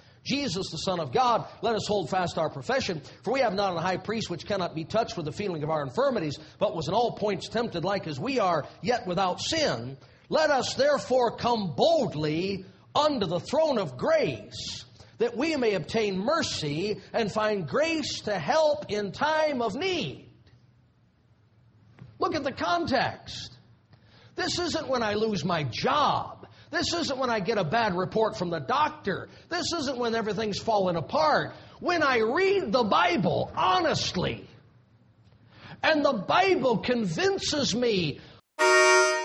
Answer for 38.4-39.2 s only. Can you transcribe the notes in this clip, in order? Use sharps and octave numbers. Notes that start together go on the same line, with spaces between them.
D#4 F#4 A#4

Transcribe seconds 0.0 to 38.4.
Jesus, the Son of God, let us hold fast our profession. For we have not a high priest which cannot be touched with the feeling of our infirmities, but was in all points tempted like as we are, yet without sin. Let us therefore come boldly unto the throne of grace, that we may obtain mercy and find grace to help in time of need. Look at the context. This isn't when I lose my job. This isn't when I get a bad report from the doctor. This isn't when everything's falling apart. When I read the Bible honestly, and the Bible convinces me